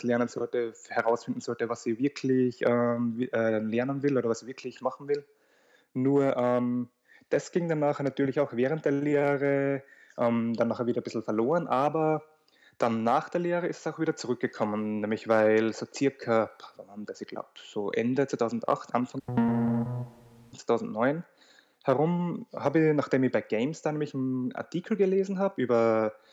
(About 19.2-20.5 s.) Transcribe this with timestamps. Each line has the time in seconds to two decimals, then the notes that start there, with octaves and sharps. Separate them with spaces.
19.28 B2
19.37 A#3
19.48 B2
19.67 B2
19.86 B2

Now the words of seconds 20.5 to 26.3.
2009 herum habe ich, nachdem ich bei GameStar nämlich einen Artikel gelesen habe über